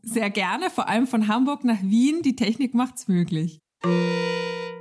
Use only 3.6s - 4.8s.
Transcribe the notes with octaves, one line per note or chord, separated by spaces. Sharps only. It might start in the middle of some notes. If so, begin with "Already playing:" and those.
F3 F4 A#4 B4 D6